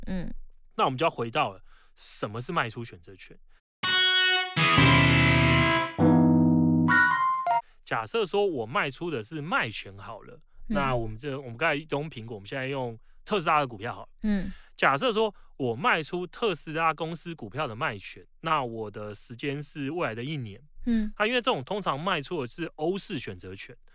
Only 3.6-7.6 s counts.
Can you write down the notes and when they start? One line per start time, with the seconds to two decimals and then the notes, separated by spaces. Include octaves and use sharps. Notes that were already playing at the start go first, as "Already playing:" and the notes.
3.84 F#4
4.57 E3 G#4
4.77 D#2 B2 C#4 E4 C5
5.99 G2 E3 B3 D#4
6.88 B5 C#6 F6 F#6 A#6
7.11 C6
7.47 F5 A#5